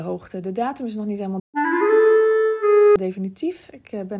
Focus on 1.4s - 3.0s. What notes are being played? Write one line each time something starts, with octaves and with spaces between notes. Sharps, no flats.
D4
E4
F4
G#4
A4
G#4